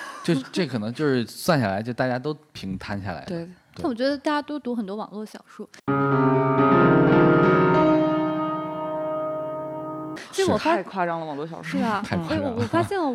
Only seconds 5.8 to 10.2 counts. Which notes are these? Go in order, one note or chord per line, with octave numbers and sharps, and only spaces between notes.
C#3
C3
C3
C#3
F3
D#3
D#3
F3
F#3
D#4